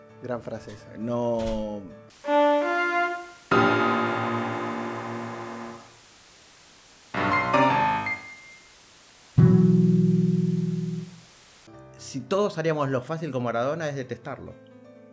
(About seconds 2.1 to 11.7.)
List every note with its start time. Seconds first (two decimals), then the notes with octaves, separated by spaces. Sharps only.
2.26 D4
2.64 F4
3.51 A1 A#2 D3 G4 D#6 F6
7.14 B1 G2
7.30 B1 C6 C7
7.53 C3 C#4 D5 A#5 D6 D#7
7.70 G#1 A5
8.06 C7
9.38 B2 E3 F#3